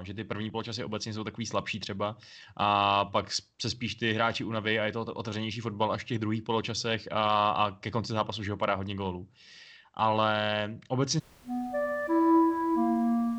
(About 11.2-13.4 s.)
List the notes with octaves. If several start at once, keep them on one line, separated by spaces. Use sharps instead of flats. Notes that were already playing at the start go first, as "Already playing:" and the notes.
B3
D5
E4
E4
A#3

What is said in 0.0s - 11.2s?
že ty první poločasy obecně jsou takový slabší třeba a pak se spíš ty hráči unaví a je to otevřenější fotbal až v těch druhých poločasech a, a ke konci zápasu už ho padá hodně gólů. Ale obecně